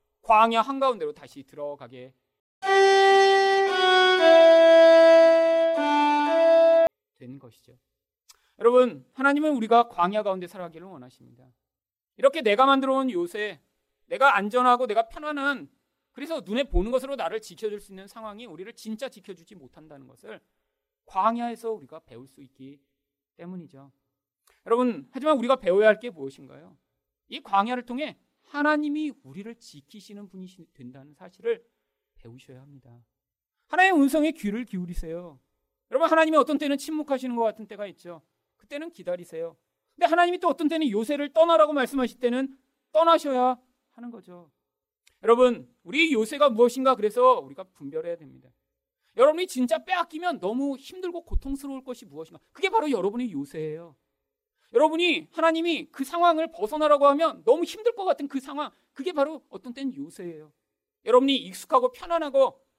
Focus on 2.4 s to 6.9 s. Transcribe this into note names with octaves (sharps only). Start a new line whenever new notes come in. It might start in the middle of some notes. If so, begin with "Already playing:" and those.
G4
F#4
E4
D4
E4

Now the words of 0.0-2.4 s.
광야 한가운데로 다시 들어가게